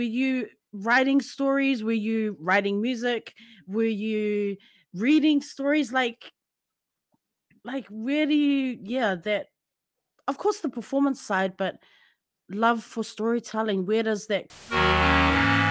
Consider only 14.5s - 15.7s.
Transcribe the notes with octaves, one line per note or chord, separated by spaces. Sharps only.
D#2 D#3 F#3 F#4 A#4
A#3 C#4
G#2
E3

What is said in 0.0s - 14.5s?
you writing stories? Were you writing music? Were you reading stories? Like, like you? Yeah, that of course the performance side, but love for storytelling. Where does that